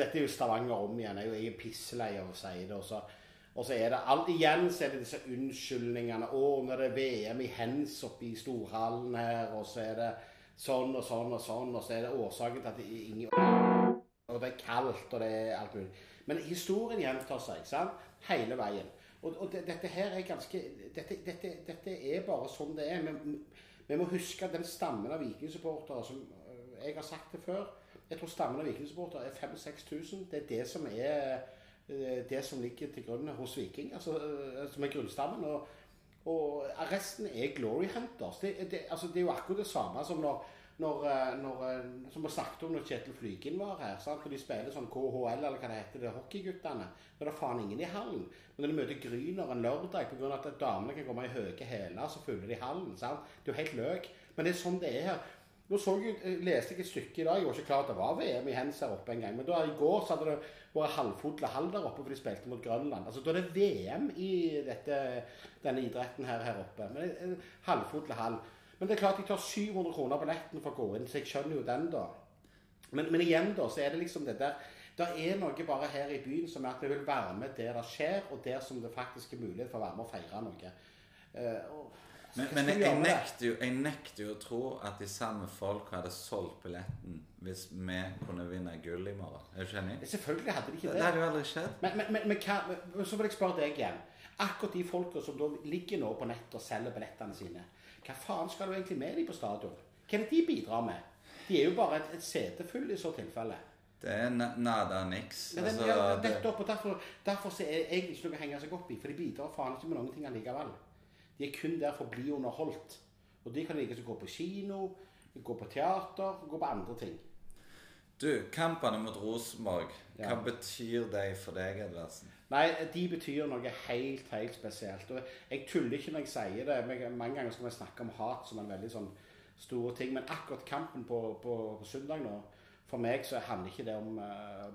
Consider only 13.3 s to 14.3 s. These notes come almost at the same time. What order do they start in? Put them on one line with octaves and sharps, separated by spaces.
B4 F#3 F#4 A#3 B3